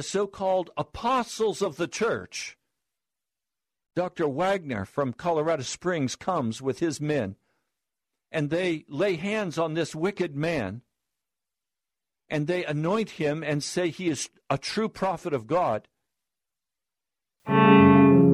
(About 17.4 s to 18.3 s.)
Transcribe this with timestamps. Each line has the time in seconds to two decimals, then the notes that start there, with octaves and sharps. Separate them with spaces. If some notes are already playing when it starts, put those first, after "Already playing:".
17.48 C#3 G3 A3
17.64 C#3
17.79 F#2
17.95 C#3
18.11 F3